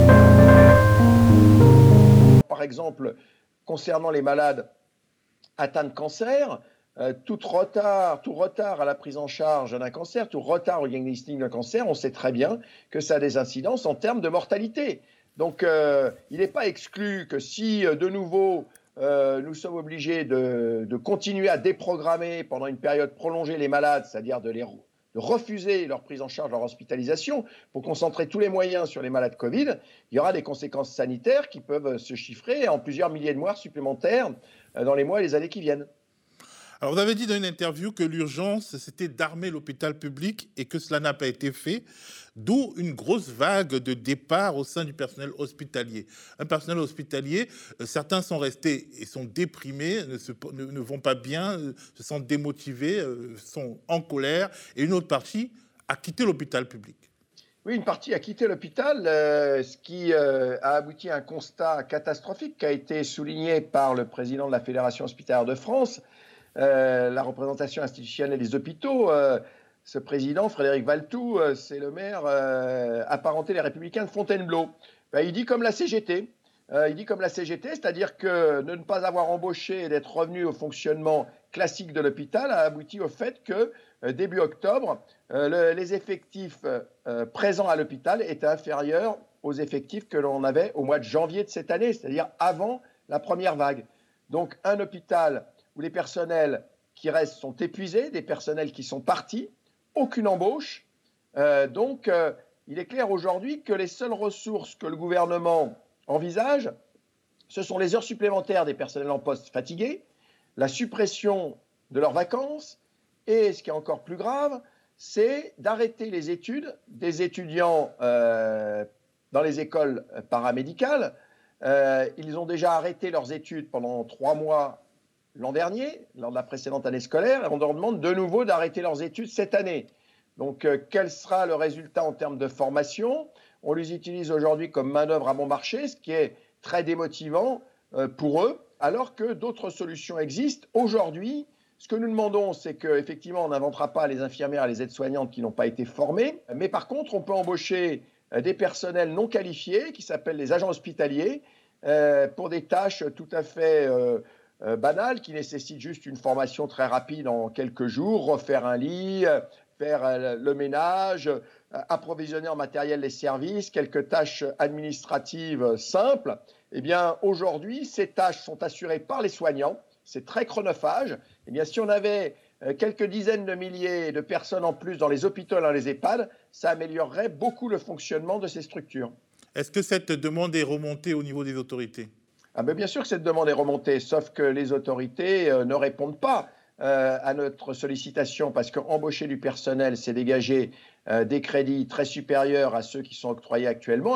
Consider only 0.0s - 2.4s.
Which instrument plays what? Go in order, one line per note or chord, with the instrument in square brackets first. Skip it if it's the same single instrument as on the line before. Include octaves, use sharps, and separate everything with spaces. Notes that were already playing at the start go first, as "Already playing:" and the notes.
Already playing: [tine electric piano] F2 A#2 D5
G#3 C5
F2 D5
C5
D5
G#2 C5
A#3
G#2
C3 A#4
G#3
C3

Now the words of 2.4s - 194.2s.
par exemple, concernant les malades atteints de cancer, tout, retard, tout retard à la prise en charge d'un cancer, tout retard au diagnostic d'un cancer, on sait très bien que ça a des incidences en termes de mortalité. Donc, euh, il n'est pas exclu que si, euh, de nouveau, euh, nous sommes obligés de, continuer à déprogrammer pendant une période prolongée les malades, c'est-à-dire de les de refuser leur prise en charge, leur hospitalisation, pour concentrer tous les moyens sur les malades Covid, il y aura des conséquences sanitaires qui peuvent se chiffrer en plusieurs milliers de morts supplémentaires euh, dans les mois et les années qui viennent. Alors, vous avez dit dans une interview que l'urgence, c'était d'armer l'hôpital public et que cela n'a pas été fait, d'où une grosse vague de départ au sein du personnel hospitalier. Un personnel hospitalier, euh, certains sont restés et sont déprimés, ne, vont pas bien, euh, se sentent démotivés, euh, sont en colère, et une autre partie a quitté l'hôpital public. Oui, une partie a quitté l'hôpital, ce qui a abouti à un constat catastrophique qui a été souligné par le président de la Fédération hospitalière de France, euh, la représentation institutionnelle des hôpitaux. Euh, ce président, Frédéric Valtou, euh, c'est le maire apparenté les Républicains de Fontainebleau. Ben, il dit comme la CGT. il dit comme la CGT, c'est-à-dire que ne pas avoir embauché et d'être revenu au fonctionnement classique de l'hôpital a abouti au fait que début octobre, les effectifs présents à l'hôpital étaient inférieurs aux effectifs que l'on avait au mois de janvier de cette année, c'est-à-dire avant la première vague. Donc un hôpital où les personnels qui restent sont épuisés, des personnels qui sont partis, aucune embauche. Euh, donc, euh, il est clair aujourd'hui que les seules ressources que le gouvernement envisage, ce sont les heures supplémentaires des personnels en poste fatigués, la suppression de leurs vacances, et ce qui est encore plus grave, c'est d'arrêter les études des étudiants euh, dans les écoles paramédicales. ils ont déjà arrêté leurs études pendant trois mois l'an dernier, lors de la précédente année scolaire, on leur demande de nouveau d'arrêter leurs études cette année. Donc, euh, quel sera le résultat en termes de formation? On les utilise aujourd'hui comme main-d'œuvre à bon marché, ce qui est très démotivant euh, pour eux, alors que d'autres solutions existent. Aujourd'hui, ce que nous demandons, c'est qu'effectivement, on n'inventera pas les infirmières et les aides-soignantes qui n'ont pas été formées, mais par contre, on peut embaucher euh, des personnels non qualifiés, qui s'appellent les agents hospitaliers, pour des tâches tout à fait banal qui nécessite juste une formation très rapide en quelques jours, refaire un lit, faire euh, le ménage, euh, approvisionner en matériel les services, quelques tâches administratives simples. Eh bien, aujourd'hui, ces tâches sont assurées par les soignants. C'est très chronophage. Eh bien, si on avait quelques dizaines de milliers de personnes en plus dans les hôpitaux et dans les EHPAD, ça améliorerait beaucoup le fonctionnement de ces structures. Est-ce que cette demande est remontée au niveau des autorités? Ah bien sûr que cette demande est remontée, sauf que les autorités euh, ne répondent pas euh, à notre sollicitation parce qu'embaucher du personnel, c'est dégager euh, des crédits très supérieurs à ceux qui sont octroyés actuellement.